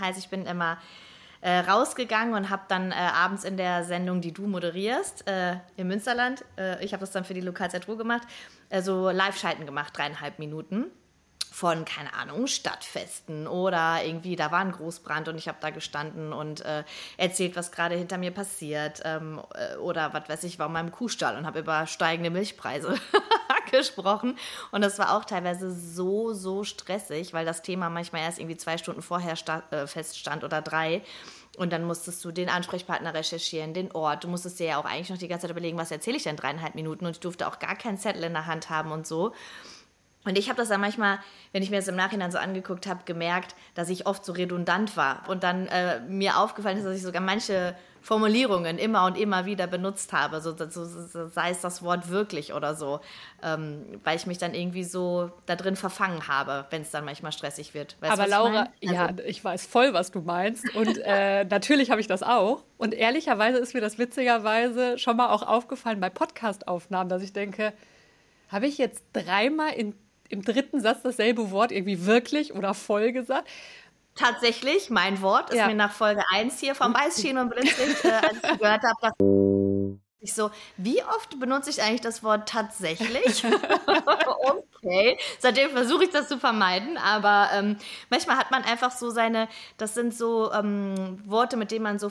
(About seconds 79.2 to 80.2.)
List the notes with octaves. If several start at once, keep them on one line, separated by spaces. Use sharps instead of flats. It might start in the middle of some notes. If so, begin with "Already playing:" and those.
Already playing: G2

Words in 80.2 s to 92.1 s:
ich so, wie oft benutze ich eigentlich das Wort tatsächlich? okay, seitdem versuche ich das zu vermeiden, aber ähm, manchmal hat man einfach so seine, das sind so ähm, Worte, mit denen man so